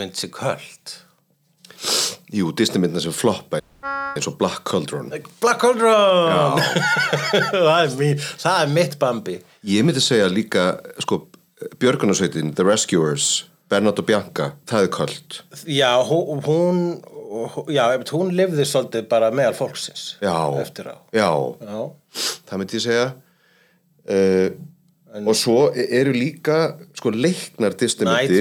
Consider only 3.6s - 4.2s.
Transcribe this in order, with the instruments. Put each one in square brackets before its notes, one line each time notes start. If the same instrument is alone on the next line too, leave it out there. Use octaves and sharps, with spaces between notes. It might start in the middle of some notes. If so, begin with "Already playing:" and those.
[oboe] C#4